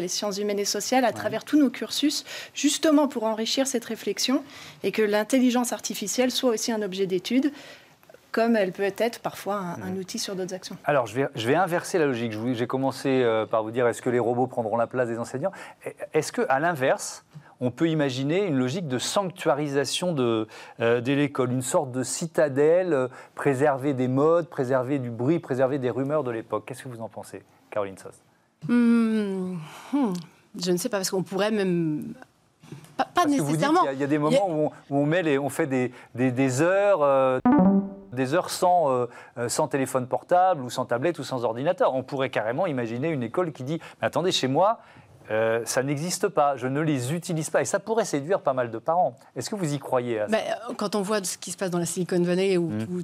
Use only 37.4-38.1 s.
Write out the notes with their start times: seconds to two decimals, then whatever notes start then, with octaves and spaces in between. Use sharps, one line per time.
37.45 B3
37.52 D4
37.59 F#3
37.65 G3